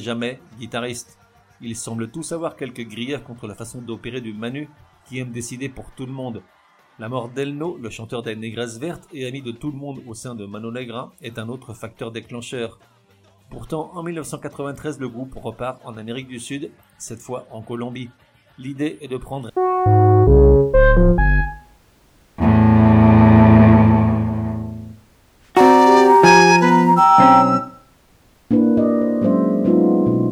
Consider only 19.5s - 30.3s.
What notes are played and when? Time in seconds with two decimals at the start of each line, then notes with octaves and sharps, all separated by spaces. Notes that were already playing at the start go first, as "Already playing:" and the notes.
19.56 F#4
19.86 G#2
20.27 C2 C#3
20.74 D1 C5
20.97 F3
21.18 G1 G#5
22.39 E2 A2
25.57 C4 F#4 D5 A#5
25.86 G4
26.23 F3 G#5
26.61 B3 B4
26.97 G5 A#5 E6
27.18 B1 C4 C#4
28.51 A#3 D4 E4 B4
28.77 F#4 D5 D#5
29.01 C5
29.22 F#3 G#3 C#4 C5 E5
29.64 F#3 G#3 B3 C#4 D#4 F4
30.06 B2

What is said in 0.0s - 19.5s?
Jamais, guitariste. Ils semblent tous avoir quelques griefs contre la façon d'opérer du Manu, qui aime décider pour tout le monde. La mort d'Elno, le chanteur des Négresses Vertes et ami de tout le monde au sein de Mano Negra, est un autre facteur déclencheur. Pourtant, en 1993, le groupe repart en Amérique du Sud, cette fois en Colombie. L'idée est de prendre